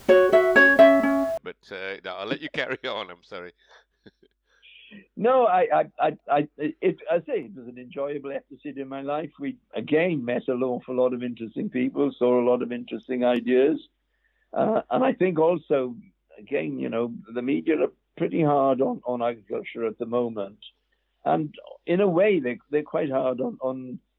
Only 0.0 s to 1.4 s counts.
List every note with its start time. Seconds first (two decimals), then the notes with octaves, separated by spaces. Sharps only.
0.08 F#4 C#5
0.32 F#4 E5
0.56 C#4 C#5
0.79 C#4 E5
1.03 C#4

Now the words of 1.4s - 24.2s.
But uh, no, I'll let you carry on. I'm sorry no, I, I, I, I, it, I say it was an enjoyable episode in my life. We again met an awful lot of interesting people, saw a lot of interesting ideas, uh, and I think also, again, you know, the media are pretty hard on, on agriculture at the moment, and in a way, they they're quite hard on, on